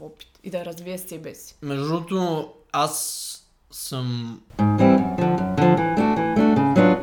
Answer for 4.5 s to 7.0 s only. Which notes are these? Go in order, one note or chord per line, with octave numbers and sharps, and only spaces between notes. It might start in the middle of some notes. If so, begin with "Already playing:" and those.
G#2
E3 G3 C4 E4
F#2
D3 F3
F#2
D3 F3
E3
A3 D4 F#4
E3
A3 D4 F#4
C#3
F#3 B3 D4 F4